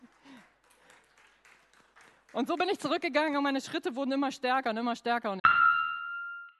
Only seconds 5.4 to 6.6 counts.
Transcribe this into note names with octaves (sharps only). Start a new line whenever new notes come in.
E6 F6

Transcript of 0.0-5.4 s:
und so bin ich zurückgegangen und meine Schritte wurden immer stärker und immer stärker und